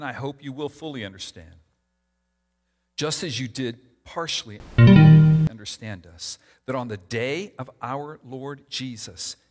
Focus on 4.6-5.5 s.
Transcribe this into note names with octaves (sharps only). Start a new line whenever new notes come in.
A#2
G3
D#3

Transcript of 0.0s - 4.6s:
I hope you will fully understand. Just as you did partially